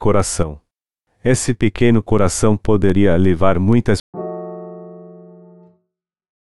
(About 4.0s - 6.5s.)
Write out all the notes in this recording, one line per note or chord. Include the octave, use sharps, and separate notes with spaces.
F3 A3 F#4 D#5